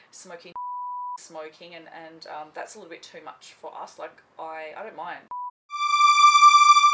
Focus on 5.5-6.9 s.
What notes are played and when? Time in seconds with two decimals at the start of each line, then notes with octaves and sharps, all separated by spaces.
5.69 D6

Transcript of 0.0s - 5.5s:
smoking smoking and, and um, that's a little bit too much for us. Like I, I don't mind